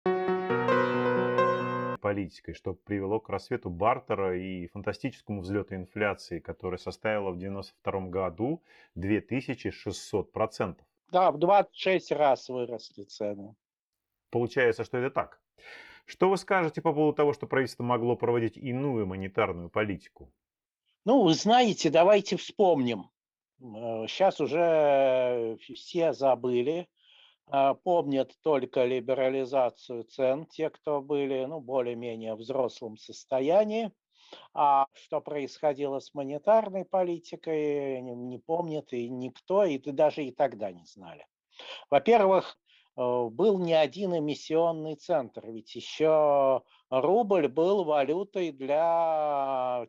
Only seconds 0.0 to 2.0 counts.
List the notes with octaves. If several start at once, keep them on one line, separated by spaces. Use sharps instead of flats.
F#3 F#4
F#3 F#4
B2 A#4
C5
B2 B4
B2
B4
F#3
F#3 C5
B2